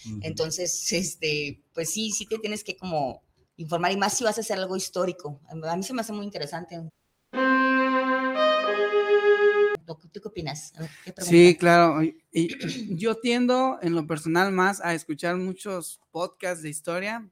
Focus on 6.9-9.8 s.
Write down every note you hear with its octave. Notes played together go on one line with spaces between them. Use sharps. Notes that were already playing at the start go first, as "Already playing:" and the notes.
C4
D#5
G#4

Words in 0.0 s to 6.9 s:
Entonces, este, pues sí, sí te tienes que como informar y más si vas a hacer algo histórico. A mí se me hace muy interesante.